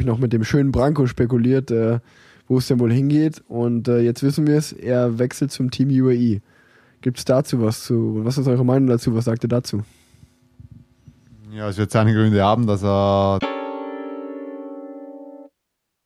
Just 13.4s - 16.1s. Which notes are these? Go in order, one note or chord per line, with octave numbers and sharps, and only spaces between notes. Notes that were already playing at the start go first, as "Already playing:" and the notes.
C#4 D4 G4 A4 A#4 C#5